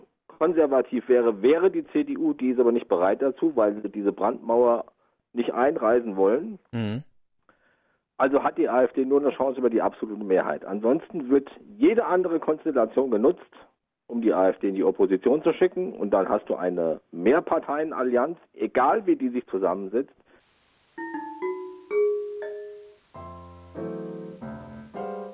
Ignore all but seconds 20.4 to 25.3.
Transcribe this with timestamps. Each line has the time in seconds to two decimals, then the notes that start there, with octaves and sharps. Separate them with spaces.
20.98 E4
21.14 D#4
21.42 F#4
21.91 G#4
22.42 D#5
23.14 F2 E5 C6
23.75 E3 F#3 A3 C4 D#4
24.41 F1 D2
24.94 G3 G#3 B4 C5 F5 F#5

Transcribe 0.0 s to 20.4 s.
konservativ wäre, wäre die CDU, die ist aber nicht bereit dazu, weil sie diese Brandmauer nicht einreisen wollen. Mhm. Also hat die AfD nur eine Chance über die absolute Mehrheit. Ansonsten wird jede andere Konstellation genutzt, um die AfD in die Opposition zu schicken. Und dann hast du eine Mehrparteienallianz, egal wie die sich zusammensetzt,